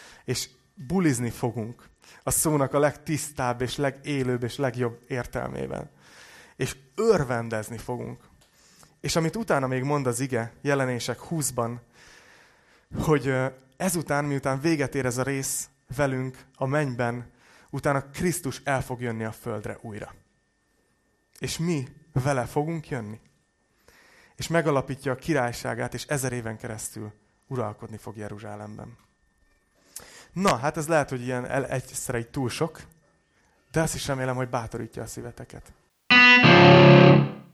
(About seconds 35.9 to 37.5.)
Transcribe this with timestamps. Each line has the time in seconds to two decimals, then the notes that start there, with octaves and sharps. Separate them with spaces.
36.11 B3
36.44 C#2 F3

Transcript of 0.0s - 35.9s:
és bulizni fogunk a szónak a legtisztább és legélőbb és legjobb értelmében. És örvendezni fogunk. És amit utána még mond az ige, jelenések 20-ban, hogy ezután, miután véget ér ez a rész velünk a mennyben, utána Krisztus el fog jönni a földre újra. És mi vele fogunk jönni. És megalapítja a királyságát, és ezer éven keresztül uralkodni fog Jeruzsálemben. Na, hát ez lehet, hogy ilyen egyszerre egy túl sok, de azt is remélem, hogy bátorítja a szíveteket.